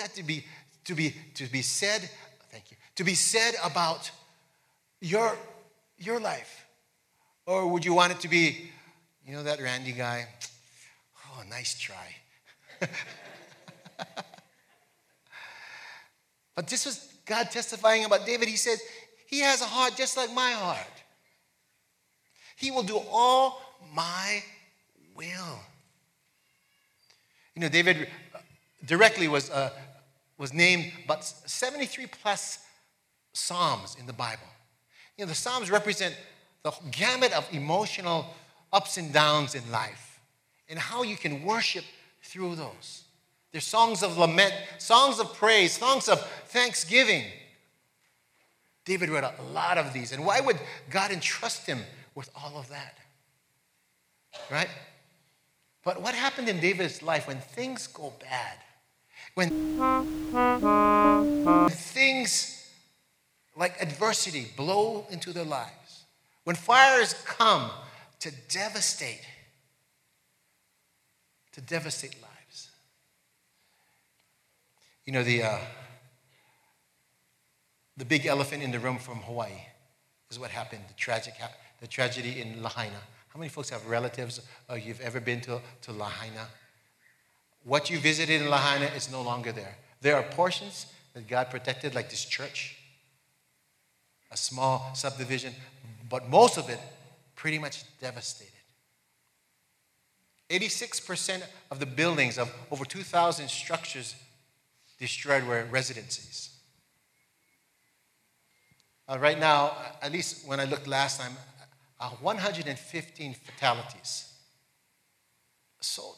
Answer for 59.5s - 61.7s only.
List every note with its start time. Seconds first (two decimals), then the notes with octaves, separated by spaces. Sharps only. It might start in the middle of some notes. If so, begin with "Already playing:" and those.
Already playing: D#4
59.79 C4
60.34 B3
60.63 G#3 D4
61.04 D4
61.46 F3 D#4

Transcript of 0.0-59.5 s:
that to be to be, to be said, thank you, to be said about your, your life? Or would you want it to be, you know, that Randy guy? Oh, nice try. but this was God testifying about David. He said, He has a heart just like my heart. He will do all my will. You know, David directly was uh, was named but 73 plus Psalms in the Bible. You know, the Psalms represent the gamut of emotional ups and downs in life and how you can worship through those. They're songs of lament, songs of praise, songs of thanksgiving. David wrote a lot of these. And why would God entrust him with all of that? Right? But what happened in David's life when things go bad? When